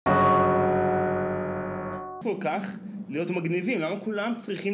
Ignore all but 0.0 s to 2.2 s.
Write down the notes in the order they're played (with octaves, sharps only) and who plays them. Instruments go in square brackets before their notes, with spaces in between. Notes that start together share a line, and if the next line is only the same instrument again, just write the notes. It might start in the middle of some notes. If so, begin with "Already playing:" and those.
[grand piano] G1 F#2 C#3 [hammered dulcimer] F#4 D#5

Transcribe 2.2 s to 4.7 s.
כל כך להיות מגניבים? למה כולם צריכים